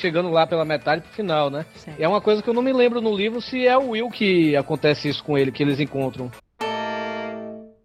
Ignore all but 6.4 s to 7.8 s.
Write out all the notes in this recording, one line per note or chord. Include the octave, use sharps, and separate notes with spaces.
A2 A3 A#3 G4 A4 D5 D#5